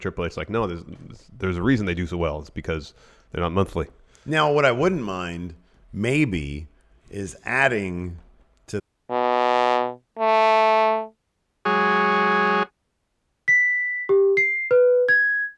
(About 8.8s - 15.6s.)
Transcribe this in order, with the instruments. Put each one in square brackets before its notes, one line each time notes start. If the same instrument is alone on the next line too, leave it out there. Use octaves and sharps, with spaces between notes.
[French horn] B2
A3
[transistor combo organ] F#3 G#3 G#4 C#5
[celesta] B6
G4
C7
B4
G#6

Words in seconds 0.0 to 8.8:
Triple H's like, "No, there's there's a reason they do so well. It's because they're not monthly." Now, what I wouldn't mind, maybe, is adding to